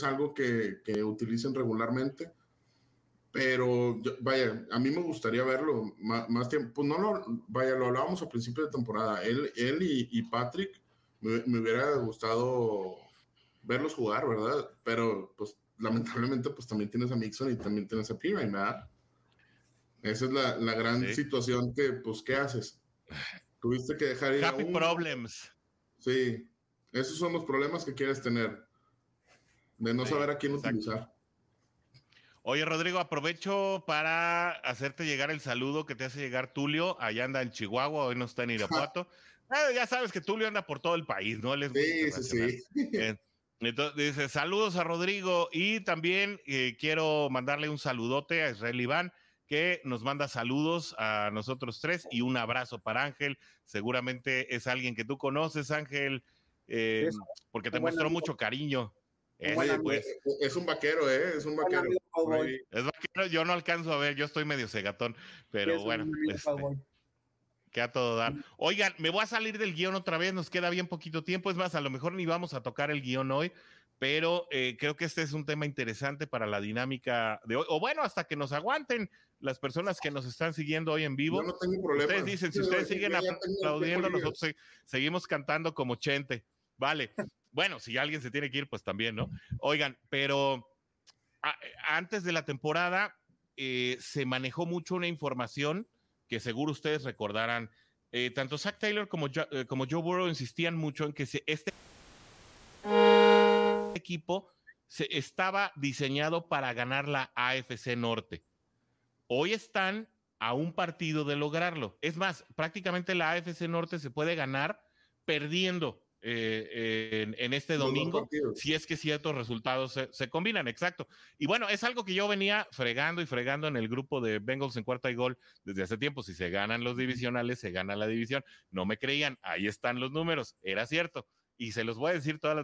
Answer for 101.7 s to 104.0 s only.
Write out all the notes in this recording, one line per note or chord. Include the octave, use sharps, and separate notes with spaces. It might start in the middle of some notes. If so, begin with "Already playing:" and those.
G#3 A#4